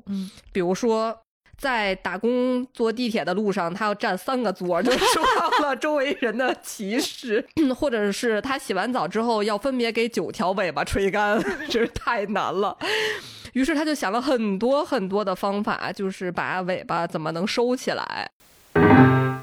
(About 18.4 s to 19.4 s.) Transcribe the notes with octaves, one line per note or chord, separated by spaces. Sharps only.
E2
G#2
F2
C3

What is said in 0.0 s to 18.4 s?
嗯，比如说。在打工坐地铁的路上，他要占三个座，就 受到了周围人的歧视；或者是他洗完澡之后要分别给九条尾巴吹干，真是太难了。于是他就想了很多很多的方法，就是把尾巴怎么能收起来。